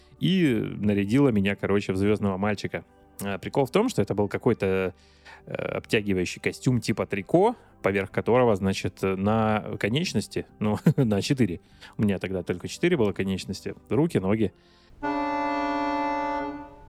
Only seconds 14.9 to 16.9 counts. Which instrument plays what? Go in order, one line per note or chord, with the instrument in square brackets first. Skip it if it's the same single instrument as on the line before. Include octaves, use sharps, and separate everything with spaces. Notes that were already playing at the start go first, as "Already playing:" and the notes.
[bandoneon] C#3 D4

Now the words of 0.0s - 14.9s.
и нарядила меня, короче, в звездного мальчика. А прикол в том, что это был какой-то э, обтягивающий костюм типа трико, поверх которого, значит, на конечности, ну, на 4. У меня тогда только 4 было конечности. Руки, ноги,